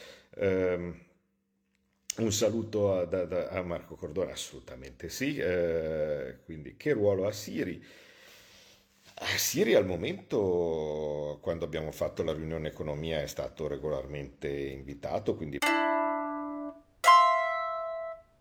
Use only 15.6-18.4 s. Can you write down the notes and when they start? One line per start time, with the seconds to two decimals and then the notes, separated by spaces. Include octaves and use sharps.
15.62 D4 E4
17.04 E5 F5 C6